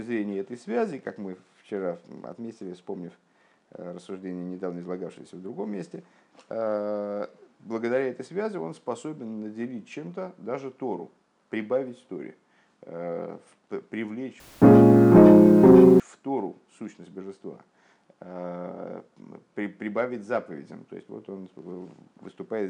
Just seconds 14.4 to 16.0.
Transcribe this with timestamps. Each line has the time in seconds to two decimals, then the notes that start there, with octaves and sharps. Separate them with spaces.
14.62 A#2 G#3 C#4 F4 G#4
15.12 F3 G#3 D#4
15.63 C3 F#3 C4